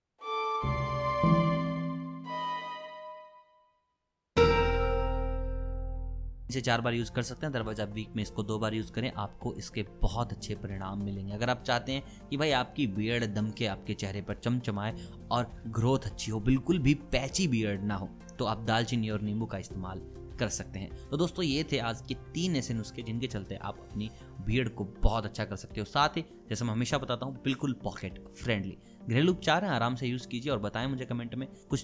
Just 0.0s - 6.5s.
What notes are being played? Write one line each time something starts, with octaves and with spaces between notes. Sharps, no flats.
A4 D6
C#2 C3 D5 C6
E3 G#3 C4
D#5 B5
E1 C4 A#4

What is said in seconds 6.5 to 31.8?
से चार बार यूज़ कर सकते हैं। दरवाज़ा आप वीक में इसको दो बार यूज़ करें, आपको इसके बहुत अच्छे परिणाम मिलेंगे। अगर आप चाहते हैं कि भाई आपकी बियर्ड दम के आपके चेहरे पर चमचमाए और ग्रोथ अच्छी हो, बिल्कुल भी पैची बियर्ड ना हो तो आप दालचीनी और नींबू का इस्तेमाल कर सकते हैं। तो दोस्तों, ये थे आज के तीन ऐसे नुस्खे जिनके चलते आप अपनी बियर्ड को बहुत अच्छा कर सकते हो। साथ ही, जैसे मैं हमेशा बताता हूँ, बिल्कुल पॉकेट फ्रेंडली घरेलू उपचार है, आराम से यूज़ कीजिए और बताएँ मुझे कमेंट में कुछ